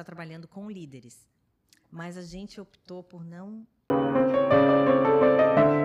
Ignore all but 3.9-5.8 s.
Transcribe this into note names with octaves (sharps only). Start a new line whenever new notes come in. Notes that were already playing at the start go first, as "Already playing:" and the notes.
Already playing: D#2 C#3 B4
C4
C#5
C#3 D5
D5
C4 C#5
A4
C4 D5
D#5
D3 E5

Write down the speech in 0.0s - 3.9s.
trabalhando com líderes. Mas a gente optou por não,